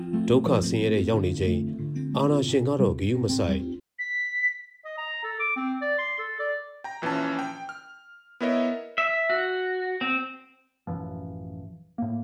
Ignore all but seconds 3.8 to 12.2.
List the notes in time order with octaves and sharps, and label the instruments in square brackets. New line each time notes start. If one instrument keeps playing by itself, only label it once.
[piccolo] B6
[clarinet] D#5
A#5
A4
D6
C4
D5
C6
A4
D5
[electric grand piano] G5 A#5
A#1 E3 F3 C#4 A5
G5
F6
B3 E4 A#4 C#5 D#5 E5
[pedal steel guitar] E5
F#4
C4
[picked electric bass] A1 F#2 E3 F3
A2 A#3